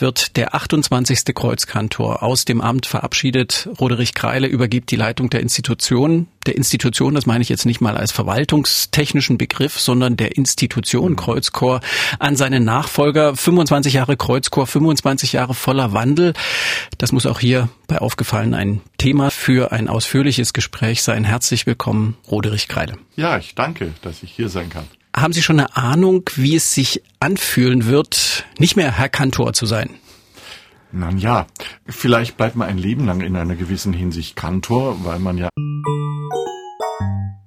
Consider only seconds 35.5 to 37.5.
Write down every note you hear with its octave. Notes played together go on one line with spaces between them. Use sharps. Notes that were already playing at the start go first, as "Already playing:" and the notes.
D3
D3 A4 B5 D6
G4 A#4 F#5
F#4 G#5
A4 D#5 E5 F#5 A#5 C#6
G2